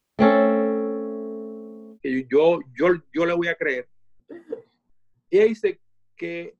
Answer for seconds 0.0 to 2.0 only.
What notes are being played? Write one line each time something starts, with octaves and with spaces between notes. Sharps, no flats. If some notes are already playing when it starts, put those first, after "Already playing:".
A3 C4 C#4 A4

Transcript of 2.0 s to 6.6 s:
que yo, yo, yo le voy a creer. Y ella dice que